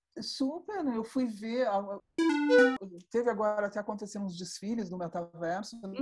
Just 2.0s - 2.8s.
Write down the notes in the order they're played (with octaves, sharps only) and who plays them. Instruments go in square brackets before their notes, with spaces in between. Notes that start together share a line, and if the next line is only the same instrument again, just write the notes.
[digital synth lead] E4
D4
[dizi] B4
[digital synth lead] C4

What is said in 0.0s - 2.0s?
Super, né? Eu fui ver,